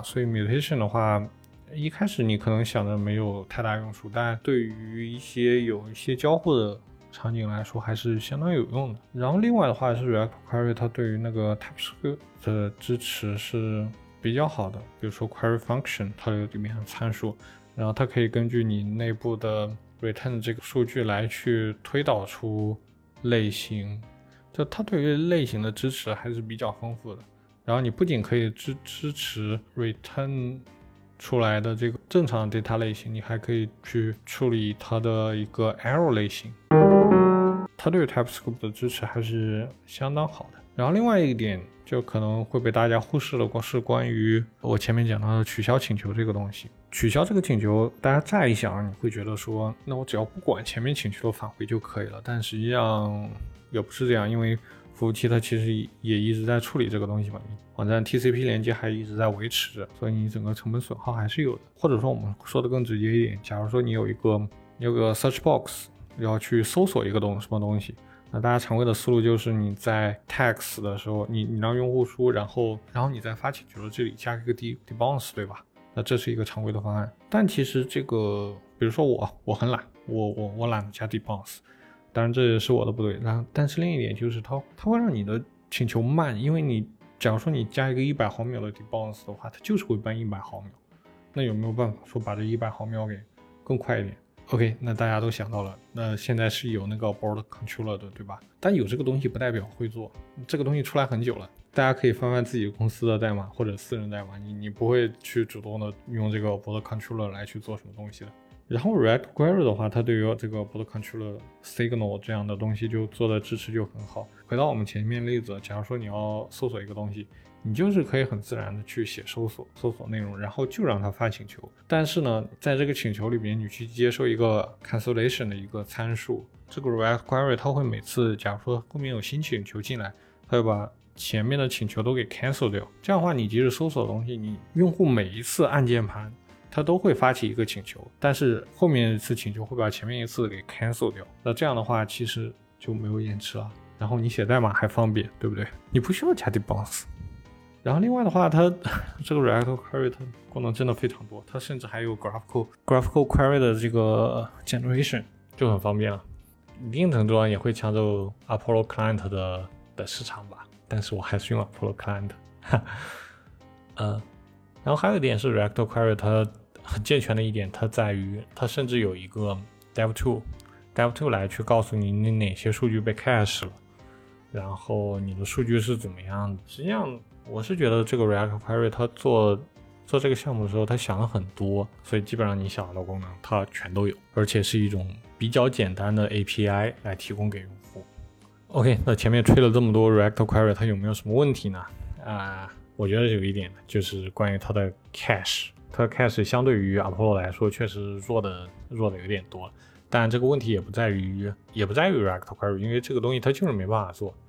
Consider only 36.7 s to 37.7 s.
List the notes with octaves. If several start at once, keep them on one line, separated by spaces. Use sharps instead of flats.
D#3
G3
G3
G#3
F#3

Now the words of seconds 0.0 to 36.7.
所以 mutation 的话，一开始你可能想着没有太大用处，但对于一些有一些交互的场景来说，还是相当有用的。然后另外的话是 React Query，它对于那个 TypeScript 的支持是 比较好的，比如说 Query Function，它有里面参数，然后它可以根据你内部的 return 这个数据来去推导出 类型，就它对于类型的支持还是比较丰富的。然后你不仅可以支支持 return 出来的这个正常的 data 类型，你还可以去处理它的一个 error 类型。